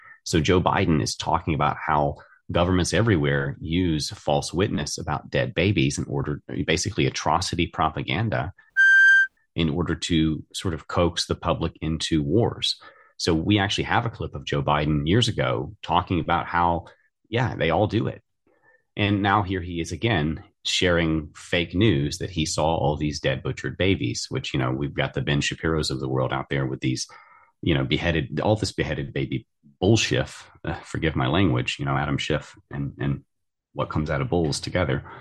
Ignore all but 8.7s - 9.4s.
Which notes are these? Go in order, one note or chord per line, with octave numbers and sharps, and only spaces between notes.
G6